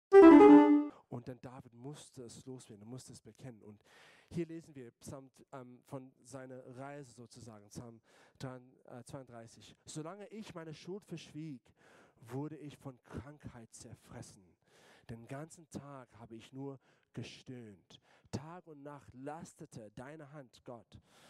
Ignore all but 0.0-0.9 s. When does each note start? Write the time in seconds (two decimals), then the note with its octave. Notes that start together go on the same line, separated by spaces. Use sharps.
0.13 G4
0.22 E4
0.31 D4
0.39 G#4
0.48 D4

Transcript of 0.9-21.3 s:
Und dann David musste es loswerden, musste es bekennen. Und hier lesen wir Psalm, ähm, von seiner Reise sozusagen, Psalm 32. Äh, Solange ich meine Schuld verschwieg, wurde ich von Krankheit zerfressen. Den ganzen Tag habe ich nur gestöhnt. Tag und Nacht lastete deine Hand, Gott,